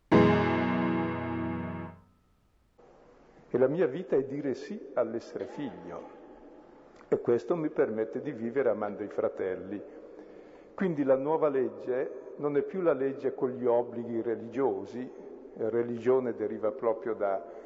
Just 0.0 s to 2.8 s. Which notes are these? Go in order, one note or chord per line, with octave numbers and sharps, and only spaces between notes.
F#2 B2 E3 G#3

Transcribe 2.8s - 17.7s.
E la mia vita è dire sì all'essere figlio. E questo mi permette di vivere amando i fratelli. Quindi la nuova legge non è più la legge con gli obblighi religiosi, religione deriva proprio da